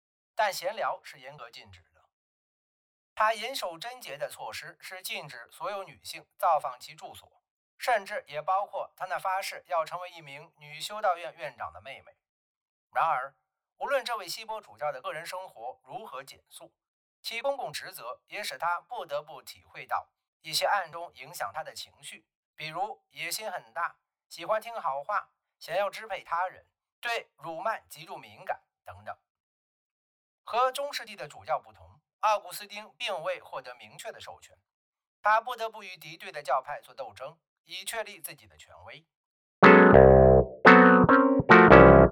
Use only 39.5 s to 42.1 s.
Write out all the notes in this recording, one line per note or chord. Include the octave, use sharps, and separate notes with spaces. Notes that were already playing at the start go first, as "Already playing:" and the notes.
F#3 G#3 B3 C#4 G#4 A4
C2
F#3 B3 C4 F#4 A4 C5
C4 C#4 A#4 C#5
F3 A3 F#4 A#4
C2 E3 F3 C#4 E5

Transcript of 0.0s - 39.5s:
但闲聊是严格禁止。他严守贞洁的措施是禁止所有女性造访其住所，甚至也包括他那发誓要成为一名女修道院院长的妹妹。然而，无论这位西波主教的个人生活如何简素，其公共职责也使他不得不体会到。一些暗中影响他的情绪，比如野心很大，喜欢听好话，想要支配他人，对辱骂极度敏感等等。和中世纪的主教不同，奥古斯丁并未获得明确的授权，他不得不与敌对的教派做斗争，以确立自己的权威。